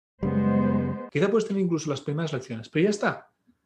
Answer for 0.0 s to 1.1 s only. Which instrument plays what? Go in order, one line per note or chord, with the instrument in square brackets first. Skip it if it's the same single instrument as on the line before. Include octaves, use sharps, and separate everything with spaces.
[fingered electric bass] F#2 C#3 G3 [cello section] G#3 B3 C5